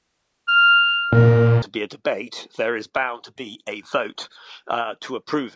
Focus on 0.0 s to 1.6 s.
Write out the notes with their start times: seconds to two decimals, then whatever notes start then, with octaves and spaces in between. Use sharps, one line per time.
0.48 F6
1.12 A#2 A#4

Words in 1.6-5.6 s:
to be a debate. There is bound to be a vote uh, to approve